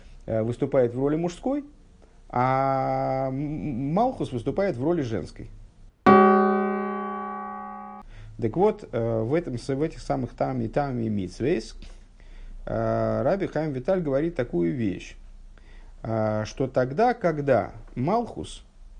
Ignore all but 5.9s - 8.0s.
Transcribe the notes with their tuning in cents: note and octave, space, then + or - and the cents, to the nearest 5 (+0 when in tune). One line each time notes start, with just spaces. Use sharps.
G#3 -15 F#4 +40 C#5 +0